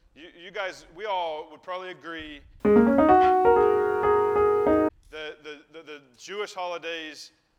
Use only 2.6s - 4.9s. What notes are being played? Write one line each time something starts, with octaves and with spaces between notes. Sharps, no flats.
G#3
A#3
C#4
D#4
F#4
A#4
G#4
G#4
G#4
D#4